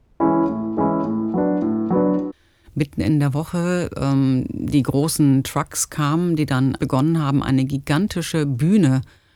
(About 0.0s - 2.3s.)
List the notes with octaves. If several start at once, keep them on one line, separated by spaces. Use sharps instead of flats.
E3 G#3 C#4 E4
A2
E3 G#3 C#4 E4
A2
F#3 B3 D4
A2
F#3 B3 D4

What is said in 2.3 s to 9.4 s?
mitten in der Woche, ähm, die großen Trucks kamen, die dann begonnen haben, eine gigantische Bühne